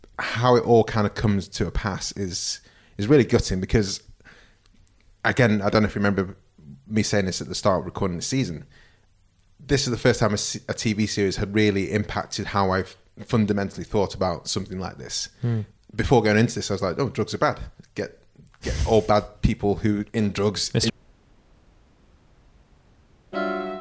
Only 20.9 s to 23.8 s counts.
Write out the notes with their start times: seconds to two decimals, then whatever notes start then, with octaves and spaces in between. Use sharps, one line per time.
23.33 F#3 G3 D4 F4 E5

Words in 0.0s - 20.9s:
how it all kind of comes to a pass is is really gutting because again I don't know if you remember me saying this at the start of recording the season. This is the first time a, a TV series had really impacted how I've fundamentally thought about something like this. Hmm. Before going into this, I was like, "Oh, drugs are bad. Get get all bad people who in drugs." Mr.